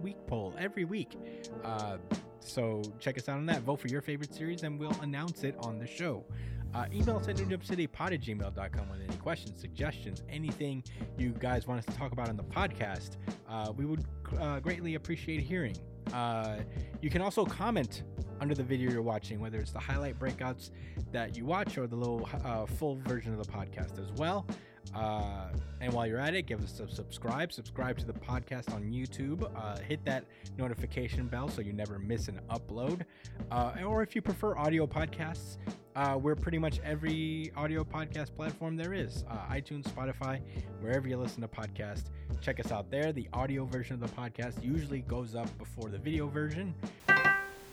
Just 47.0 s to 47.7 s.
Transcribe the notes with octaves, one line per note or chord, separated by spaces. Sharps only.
G4
C5
G4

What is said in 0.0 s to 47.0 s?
week poll every week. Uh, so check us out on that. Vote for your favorite series, and we'll announce it on the show. Uh, email us at newjumpcitypod at gmail.com with any questions, suggestions, anything you guys want us to talk about on the podcast. Uh, we would uh, greatly appreciate hearing. Uh, you can also comment under the video you're watching, whether it's the highlight breakouts that you watch or the little uh, full version of the podcast as well. Uh, and while you're at it, give us a subscribe. Subscribe to the podcast on YouTube. Uh, hit that notification bell so you never miss an upload. Uh, or if you prefer audio podcasts, uh, we're pretty much every audio podcast platform there is uh, iTunes, Spotify, wherever you listen to podcasts. Check us out there. The audio version of the podcast usually goes up before the video version.